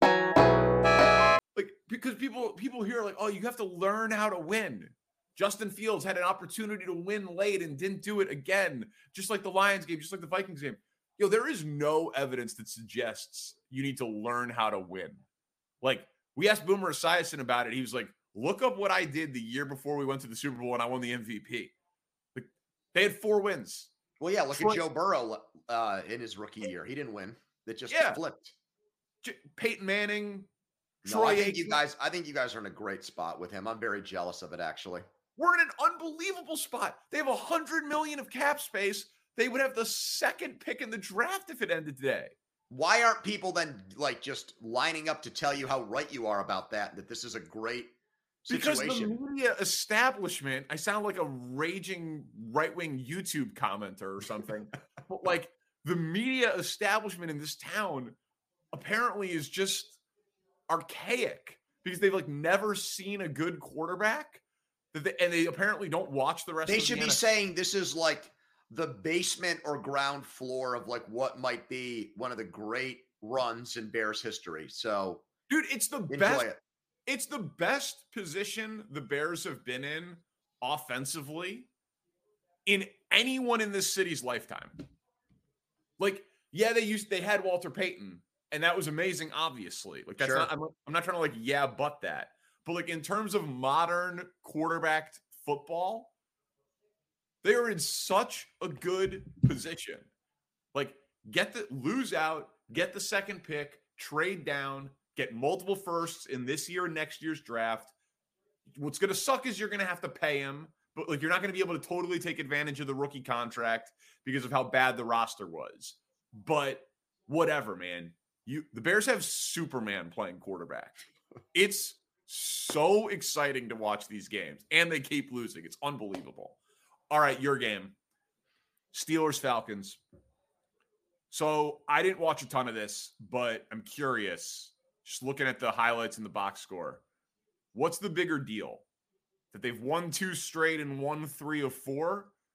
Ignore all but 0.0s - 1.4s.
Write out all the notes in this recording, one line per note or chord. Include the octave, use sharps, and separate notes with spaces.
E3 F#3 F#4 E5 G#5 A#5
B1 B2 E4 G#4 B4
D5 E5 G#5
G#4 D#5 F#5
C6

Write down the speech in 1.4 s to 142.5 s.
like because people people here are like, oh, you have to learn how to win. Justin Fields had an opportunity to win late and didn't do it again, just like the Lions game, just like the Vikings game. Yo, there is no evidence that suggests you need to learn how to win. Like we asked Boomer Esiason about it. He was like, look up what I did the year before we went to the Super Bowl and I won the MVP. Like they had four wins. Well, yeah, look Troy- at Joe Burrow uh, in his rookie year. He didn't win. It just Yeah. flipped. J- Peyton Manning, No, Troy I think you guys. I think you guys are in a great spot with him. I'm very jealous of it, actually. We're in an unbelievable spot. They have a hundred million of cap space. They would have the second pick in the draft if it ended today. Why aren't people then like just lining up to tell you how right you are about that? That this is a great situation. Because the media establishment, I sound like a raging right wing YouTube commenter or something. but like the media establishment in this town apparently is just archaic because they've like never seen a good quarterback. That they, and they apparently don't watch the rest they should the be NFL. saying this is like the basement or ground floor of like what might be one of the great runs in Bears history. So Dude, it's the best it. it's the best position the Bears have been in offensively in anyone in this city's lifetime. Like, yeah, they used they had Walter Payton, and that was amazing. Obviously, like that's Sure. not. I'm, I'm not trying to like yeah, but that. But like in terms of modern quarterbacked football, they are in such a good position. Like, get the lose out, get the second pick, trade down, get multiple firsts in this year and next year's draft. What's going to suck is you're going to have to pay him, but like you're not going to be able to totally take advantage of the rookie contract because of how bad the roster was. But whatever, man. You the Bears have Superman playing quarterback. It's so exciting to watch these games, and they keep losing. It's unbelievable. All right, your game. Steelers Falcons. So I didn't watch a ton of this, but I'm curious. Just looking at the highlights in the box score, what's the bigger deal? That they've won two straight and won three of four,